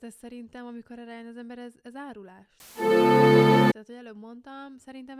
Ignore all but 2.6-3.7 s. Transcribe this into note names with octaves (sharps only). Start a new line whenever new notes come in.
C#3 F3 G#3 B3 A4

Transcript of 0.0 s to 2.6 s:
ez szerintem, amikor erre az ember, ez, ez árulás.